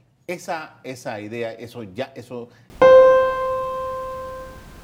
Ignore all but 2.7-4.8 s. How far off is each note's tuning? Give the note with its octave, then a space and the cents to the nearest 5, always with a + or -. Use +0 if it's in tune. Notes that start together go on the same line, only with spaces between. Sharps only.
C5 -10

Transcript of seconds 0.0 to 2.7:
Esa, esa idea, eso ya, eso